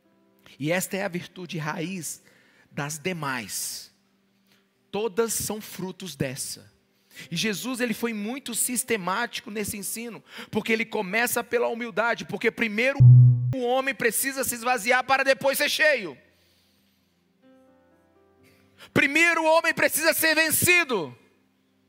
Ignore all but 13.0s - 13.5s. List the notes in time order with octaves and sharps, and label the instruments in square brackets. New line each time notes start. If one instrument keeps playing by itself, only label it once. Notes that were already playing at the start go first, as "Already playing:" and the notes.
Already playing: [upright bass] B2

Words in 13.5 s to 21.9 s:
o homem precisa se esvaziar para depois ser cheio. Primeiro o homem precisa ser vencido,